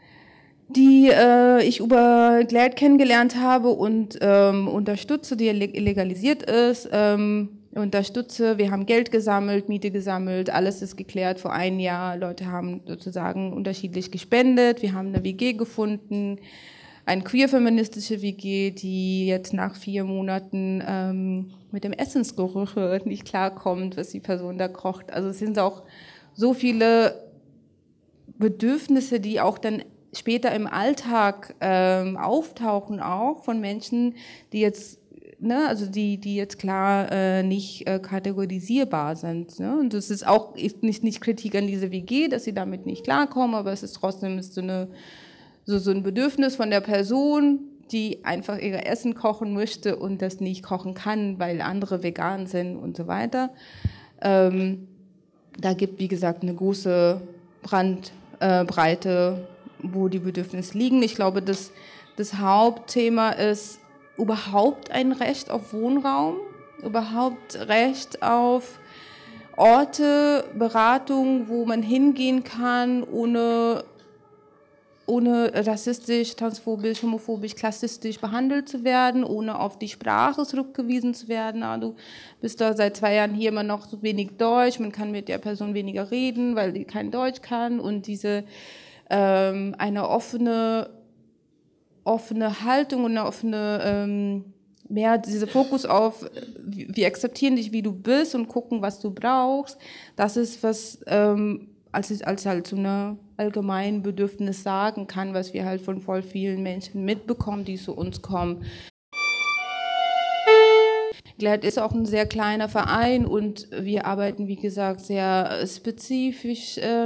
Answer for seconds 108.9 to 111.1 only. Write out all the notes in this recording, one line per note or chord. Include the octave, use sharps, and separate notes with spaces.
D6
F5 F#5
A4